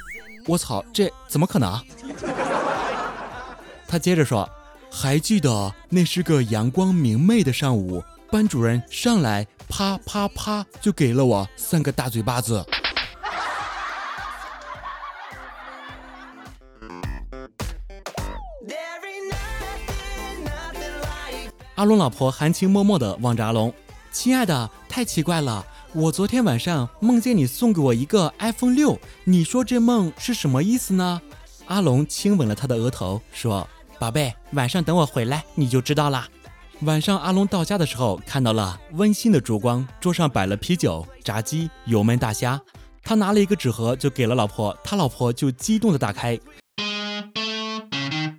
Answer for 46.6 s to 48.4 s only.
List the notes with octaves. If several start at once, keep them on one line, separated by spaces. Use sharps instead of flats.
G#3
A3
C#3
D#3